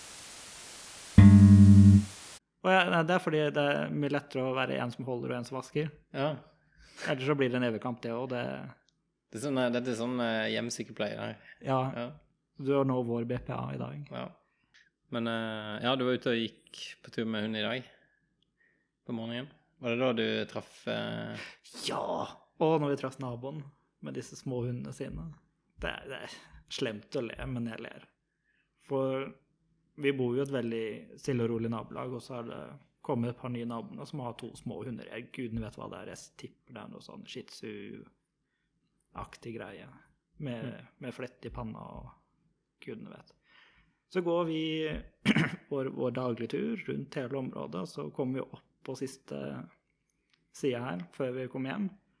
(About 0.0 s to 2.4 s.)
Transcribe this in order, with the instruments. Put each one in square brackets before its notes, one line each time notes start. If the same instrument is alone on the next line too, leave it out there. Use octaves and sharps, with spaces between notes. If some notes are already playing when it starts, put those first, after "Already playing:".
[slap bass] G2 G#3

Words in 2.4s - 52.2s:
Og ja, nei, det er fordi det er mye lettere å være en som holder og en som vasker. Ja. Ellers så blir det en evig kamp, det òg. Det, Det er sånn, eh, dette er sånn eh, hjemmesykepleie der. ja, Ja. du har nå vår BPA i dag. ja. Men eh, ja, du var ute og gikk på tur med hund i dag? På morgenen? Var det da du traff eh, Ja! Og når vi traff naboen med disse små hundene sine. Det er, det er slemt å le, men jeg ler. For vi bor jo i et veldig stille og rolig nabolag, og så har det kommet et par nye naboer som har to små hunder. Jeg, gudene vet hva det er. Jeg tipper det er noe sånn shih tzu-aktig greie. Med, med flett i panna og gudene vet. Så går vi vår, vår daglige tur rundt hele området, og så kommer vi opp på siste sida her, før vi kommer hjem.